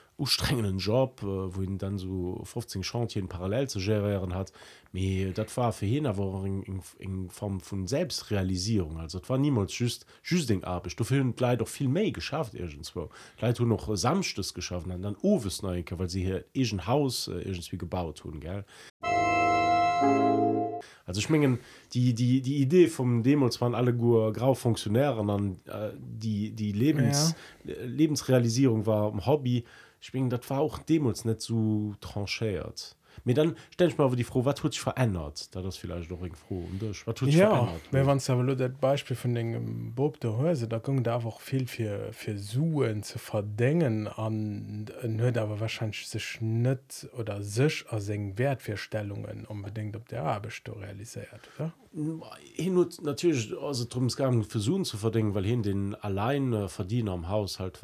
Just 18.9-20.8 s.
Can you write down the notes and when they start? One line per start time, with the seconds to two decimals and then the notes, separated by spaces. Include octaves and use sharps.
19.04 G#1 E2 E5 F5 C6 E6
20.01 A2 C#4 G4 G#4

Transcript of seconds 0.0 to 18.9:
strengenden Job äh, wo ihn dann so 15 Chantien parallel zu gerieren hat. Me dat war für hin aber in, in Form von Selbstrealisierung. Also das war niemals just just den ab du film leider doch viel mehr geschafft irgendwo. Leid du noch samstes geschaffen an dann Oes neuke weil sie hier egent Haus äh, irgendwie gebaut tun gell?